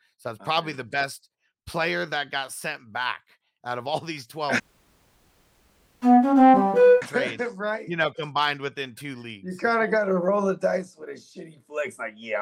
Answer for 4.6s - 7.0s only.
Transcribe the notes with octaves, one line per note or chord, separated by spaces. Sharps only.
B3
C#4
C4
G3
B4